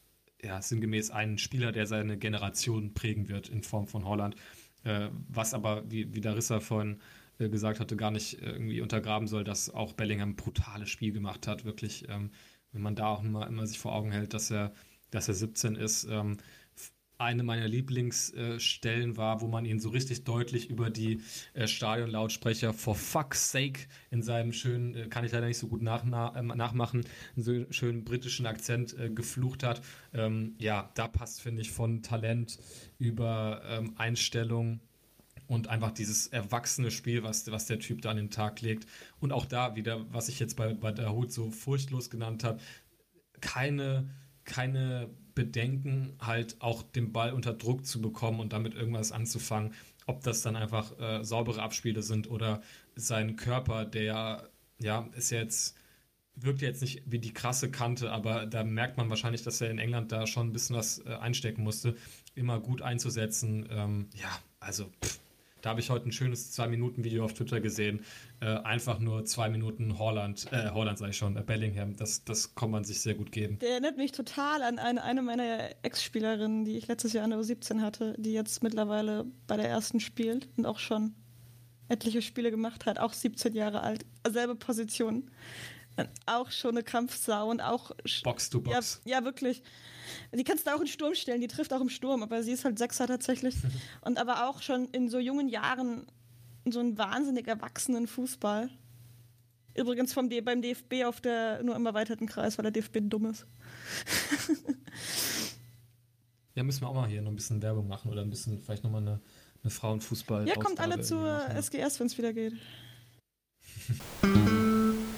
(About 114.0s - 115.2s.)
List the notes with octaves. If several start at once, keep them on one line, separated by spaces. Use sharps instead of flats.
G3
G#2
A3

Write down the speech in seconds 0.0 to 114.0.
ja, sinngemäß einen Spieler, der seine Generation prägen wird in Form von Holland. Äh, was aber, wie, wie Darissa vorhin äh, gesagt hatte, gar nicht irgendwie untergraben soll, dass auch Bellingham ein brutales Spiel gemacht hat. Wirklich, ähm, wenn man da auch immer, immer sich vor Augen hält, dass er, dass er 17 ist, ähm, eine meiner Lieblingsstellen war, wo man ihn so richtig deutlich über die äh, Stadionlautsprecher for fuck's sake in seinem schönen, äh, kann ich leider nicht so gut nach, äh, nachmachen, so schönen britischen Akzent äh, geflucht hat. Ähm, ja, da passt, finde ich, von Talent über ähm, Einstellung und einfach dieses erwachsene Spiel, was, was der Typ da an den Tag legt. Und auch da wieder, was ich jetzt bei, bei der Hut so furchtlos genannt habe, keine, keine Bedenken, halt auch den Ball unter Druck zu bekommen und damit irgendwas anzufangen. Ob das dann einfach äh, saubere Abspiele sind oder sein Körper, der ja, ist jetzt, wirkt jetzt nicht wie die krasse Kante, aber da merkt man wahrscheinlich, dass er in England da schon ein bisschen was äh, einstecken musste, immer gut einzusetzen. Ähm, ja, also pff, da habe ich heute ein schönes Zwei-Minuten-Video auf Twitter gesehen. Äh, einfach nur zwei Minuten Holland, äh, Holland sage ich schon, äh, Bellingham. Das, das kann man sich sehr gut geben. Der erinnert mich total an eine, eine meiner Ex-Spielerinnen, die ich letztes Jahr an der U17 hatte, die jetzt mittlerweile bei der ersten spielt und auch schon etliche Spiele gemacht hat, auch 17 Jahre alt, selbe Position auch schon eine Kampfsau und auch. Box to Box. Ja, ja, wirklich. Die kannst du auch in Sturm stellen, die trifft auch im Sturm, aber sie ist halt Sechser tatsächlich. und aber auch schon in so jungen Jahren so einen wahnsinnig erwachsenen Fußball. Übrigens vom D beim DFB auf der nur im erweiterten Kreis, weil der DFB dumm ist. ja, müssen wir auch mal hier noch ein bisschen Werbung machen oder ein bisschen, vielleicht nochmal eine, eine Frauenfußball. Ja, kommt alle zur SGS, wenn es wieder geht.